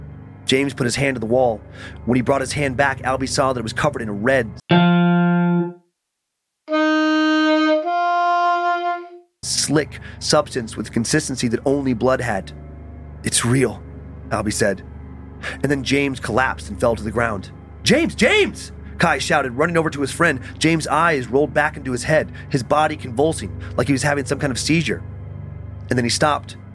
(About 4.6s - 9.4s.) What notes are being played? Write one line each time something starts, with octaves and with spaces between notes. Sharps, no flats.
F3
D#4
F4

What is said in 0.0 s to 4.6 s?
James put his hand to the wall. When he brought his hand back, Albie saw that it was covered in a red,